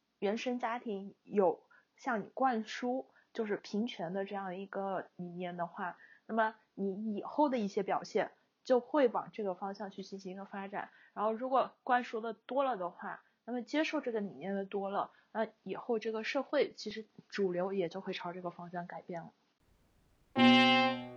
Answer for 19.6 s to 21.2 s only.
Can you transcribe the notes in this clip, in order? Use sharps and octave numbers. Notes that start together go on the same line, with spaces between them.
B2 C4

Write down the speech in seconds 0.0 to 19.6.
原生家庭有向你灌输就是平权的这样一个理念的话。那么你以后的一些表现就会往这个方向去进行一个发展，然后如果灌输的多了的话，那么接受这个理念的多了，那以后这个社会其实主流也就会朝这个方向改变了。